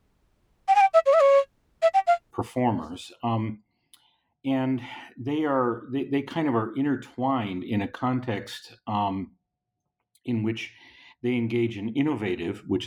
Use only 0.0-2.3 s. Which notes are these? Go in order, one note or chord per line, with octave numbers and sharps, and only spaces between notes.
G5
G#5
G5
E5
C#5
E5
C#5
E5
G5
F5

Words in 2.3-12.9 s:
performers. Um, and they are they, they kind of are intertwined in a context um, in which they engage in innovative, which